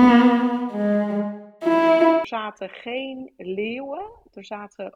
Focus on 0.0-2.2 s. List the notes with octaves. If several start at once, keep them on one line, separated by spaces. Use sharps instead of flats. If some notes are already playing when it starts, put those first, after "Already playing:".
Already playing: B3
G#3
E4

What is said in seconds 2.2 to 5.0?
zaten geen leeuwen, er zaten